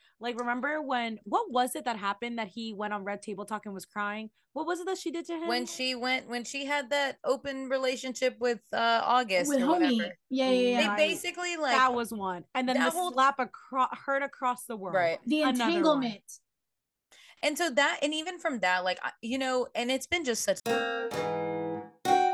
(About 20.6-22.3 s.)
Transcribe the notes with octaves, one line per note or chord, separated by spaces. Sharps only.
A#3 C4
G#2 E3
F#4 G5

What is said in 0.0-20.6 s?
Like, remember when what was it that happened that he went on Red Table Talk and was crying? What was it that she did to him? when she went when she had that open relationship with uh August With or homie, whatever. yeah, yeah, They yeah. Right. basically like that was one, and then that the whole- slap across heard across the world. right. The Another entanglement. And so that and even from that like you know and it's been just such